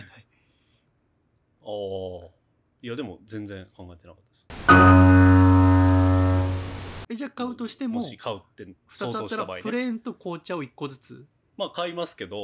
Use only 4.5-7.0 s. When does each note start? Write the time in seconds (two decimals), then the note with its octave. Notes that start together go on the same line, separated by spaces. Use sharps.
4.69 F#2 D#6 F#6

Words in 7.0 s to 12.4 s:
えじゃあ買うとしてももし買うって2想つあった像した場合ね。らプレーンと紅茶を1個ずつ？まあ買いますけど。